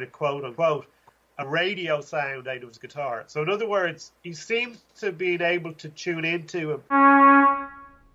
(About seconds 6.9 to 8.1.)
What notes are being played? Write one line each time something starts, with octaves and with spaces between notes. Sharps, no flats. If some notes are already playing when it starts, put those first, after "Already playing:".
Already playing: C#4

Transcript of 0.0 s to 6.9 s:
of quote unquote, a radio sound out of his guitar. So, in other words, he seems to be able to tune into